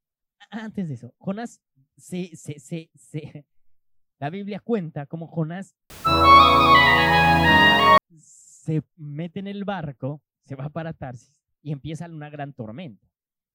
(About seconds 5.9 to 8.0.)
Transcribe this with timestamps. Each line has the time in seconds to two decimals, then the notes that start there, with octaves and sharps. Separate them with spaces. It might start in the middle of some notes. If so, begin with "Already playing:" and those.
6.05 E2 C#3 E3 E6
6.23 C#6
6.40 D#6
6.49 C#6
6.58 D#6
6.66 C#6
6.75 B5
6.87 A#5
6.98 G#5
7.10 G#5
7.44 F#2 C#3 G#3 D#4 A#5
7.79 C#6